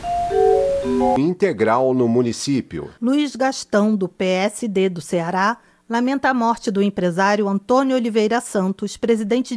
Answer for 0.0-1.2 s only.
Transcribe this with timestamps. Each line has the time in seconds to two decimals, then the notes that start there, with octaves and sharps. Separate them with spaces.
0.03 F5
0.30 G4 A4 F#5
0.52 C#5
0.83 B3 G4
1.00 C5 F#5 G#5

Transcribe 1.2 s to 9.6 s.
integral no município. Luiz Gastão, do PSD do Ceará, lamenta a morte do empresário Antônio Oliveira Santos, presidente